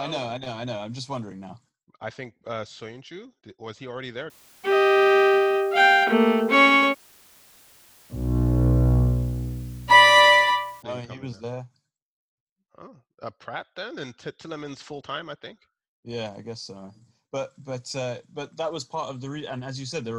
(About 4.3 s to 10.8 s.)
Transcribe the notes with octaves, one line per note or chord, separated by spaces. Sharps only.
G4 D#5
F5 G5
A3 A#3
C#4 C#5
B1
D5 B5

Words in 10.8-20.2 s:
No, he, he was there. Oh, uh, Praet then, and T- Tielemans full time, I think. Yeah, I guess so. But but uh, but that was part of the re- and as you said, they're